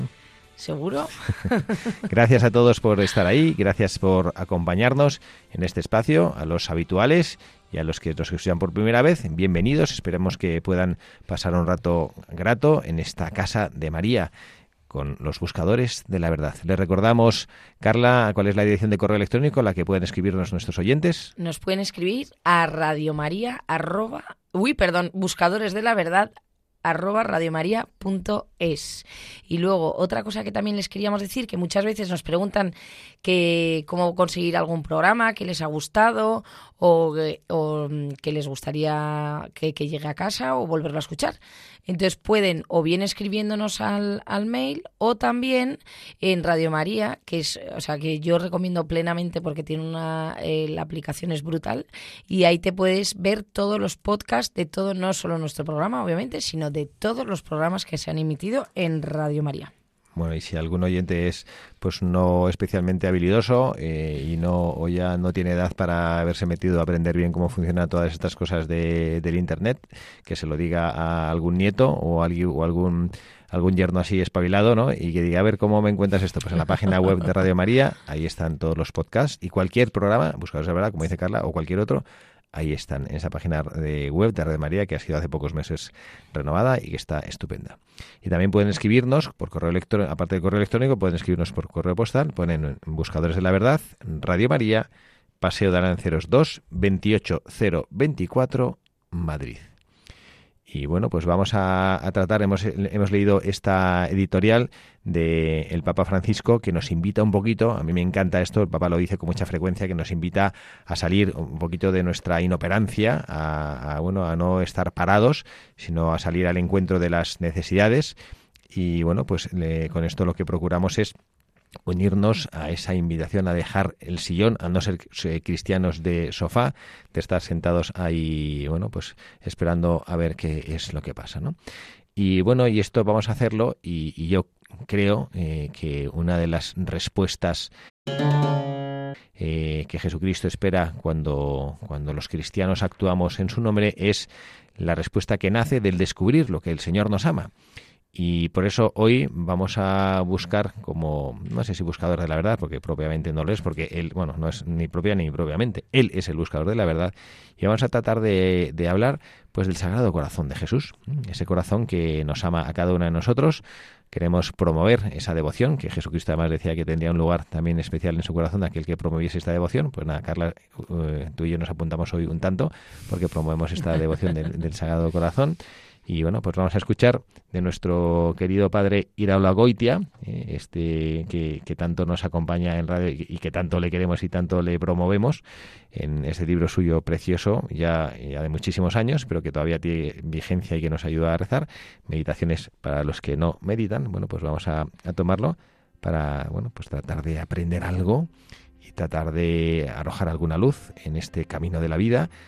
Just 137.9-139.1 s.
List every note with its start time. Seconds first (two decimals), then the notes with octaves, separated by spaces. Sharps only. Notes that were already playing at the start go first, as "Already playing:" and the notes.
138.07 C#3 C#4
138.19 D3 D4
138.31 D3 D4
138.42 C#3 C#4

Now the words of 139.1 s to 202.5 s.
eh, que Jesucristo espera cuando, cuando los cristianos actuamos en su nombre es la respuesta que nace del descubrir lo que el Señor nos ama. Y por eso hoy vamos a buscar como, no sé si buscador de la verdad, porque propiamente no lo es, porque él, bueno, no es ni propia ni propiamente, él es el buscador de la verdad. Y vamos a tratar de, de hablar pues del Sagrado Corazón de Jesús, ese corazón que nos ama a cada uno de nosotros. Queremos promover esa devoción, que Jesucristo además decía que tendría un lugar también especial en su corazón, aquel que promoviese esta devoción. Pues nada, Carla, eh, tú y yo nos apuntamos hoy un tanto, porque promovemos esta devoción del Sagrado Corazón. Y bueno, pues vamos a escuchar de nuestro querido padre Iraola Goitia, eh, este que, tanto nos acompaña en radio y, que tanto le queremos y tanto le promovemos, en este libro suyo precioso, ya, ya de muchísimos años, pero que todavía tiene vigencia y que nos ayuda a rezar. Meditaciones para los que no meditan. Bueno, pues vamos a, a tomarlo para, bueno, pues tratar de aprender algo y tratar de arrojar alguna luz en este camino de la vida